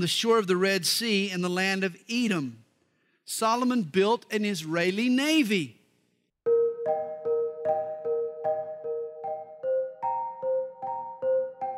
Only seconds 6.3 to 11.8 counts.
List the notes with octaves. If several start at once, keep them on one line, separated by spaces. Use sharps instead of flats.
A#4
D#5 G5
A#4
D#5 G5
A#4
D#5 G5
A#4
D#5 G5
C5
G5 A#5
C5
G5 A#5
C5
G5